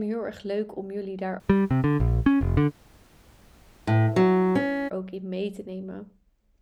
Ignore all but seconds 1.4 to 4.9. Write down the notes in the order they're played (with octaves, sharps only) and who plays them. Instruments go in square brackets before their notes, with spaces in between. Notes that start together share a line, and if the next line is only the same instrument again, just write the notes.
[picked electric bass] G3
C3
D3
A#1
C#4
F1
D3
[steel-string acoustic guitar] A2
F#3
C#4